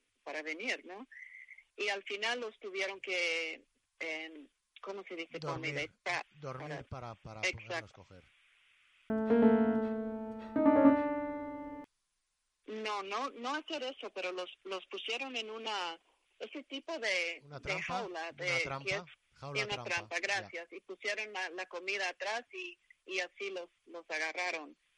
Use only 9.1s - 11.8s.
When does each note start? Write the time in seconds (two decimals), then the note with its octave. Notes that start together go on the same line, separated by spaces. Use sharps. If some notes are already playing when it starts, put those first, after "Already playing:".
Already playing: A3
9.30 A#3
9.42 A3
10.56 D#4
10.66 D4
10.76 C#4
10.85 D4